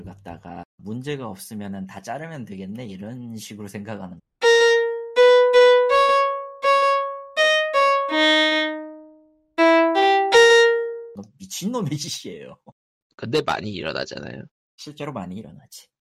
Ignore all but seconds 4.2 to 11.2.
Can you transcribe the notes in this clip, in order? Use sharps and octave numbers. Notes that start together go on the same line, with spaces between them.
A#4
B4
B4
C#5
C#5
D#5
C#5
D#4
E4
G4
A#4